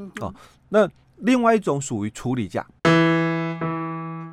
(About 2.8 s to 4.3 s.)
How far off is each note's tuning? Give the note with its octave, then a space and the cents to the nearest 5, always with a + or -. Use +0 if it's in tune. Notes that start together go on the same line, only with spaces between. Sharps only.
E3 +0
E3 -15